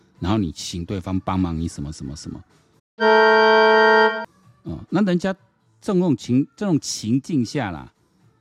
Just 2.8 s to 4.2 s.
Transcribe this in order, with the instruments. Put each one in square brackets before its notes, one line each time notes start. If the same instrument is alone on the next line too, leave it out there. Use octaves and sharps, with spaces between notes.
[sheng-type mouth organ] A3 A#4 G6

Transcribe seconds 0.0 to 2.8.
然后你请对方帮忙，你什么什么什么，